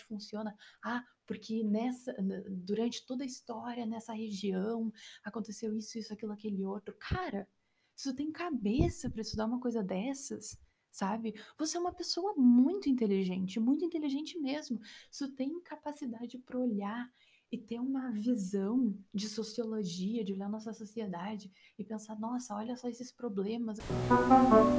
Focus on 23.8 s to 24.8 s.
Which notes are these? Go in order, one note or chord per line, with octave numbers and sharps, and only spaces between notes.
B1
B2 B3
B3 C4
A3 D4